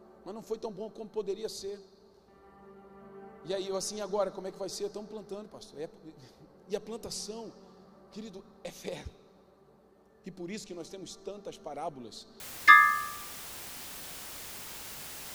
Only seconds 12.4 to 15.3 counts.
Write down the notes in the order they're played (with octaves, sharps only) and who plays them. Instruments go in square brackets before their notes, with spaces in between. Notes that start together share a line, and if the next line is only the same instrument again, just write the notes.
[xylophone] D6 D#6 G#6 A6 C7